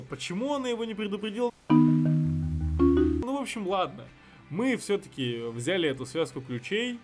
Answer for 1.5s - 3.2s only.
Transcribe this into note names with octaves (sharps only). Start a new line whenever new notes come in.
D#3 B3 D#4
D#3
D#3
F2
D#2
D#2
D#2 C#4 F4
D#2 D#4 F#4